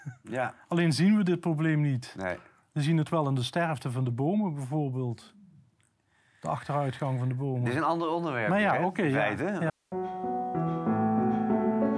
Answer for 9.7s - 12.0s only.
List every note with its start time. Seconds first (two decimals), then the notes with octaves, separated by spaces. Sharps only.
9.92 F#3
10.24 B3
10.55 E3
10.86 A2
11.18 B2
11.50 A3
11.82 C#4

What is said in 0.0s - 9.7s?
Ja, Alleen zien we dit probleem niet. nee. We zien het wel in de sterfte van de bomen bijvoorbeeld. De achteruitgang van de bomen. Dit is een ander onderwerp. Maar ja, oké, in ja, feite. ja.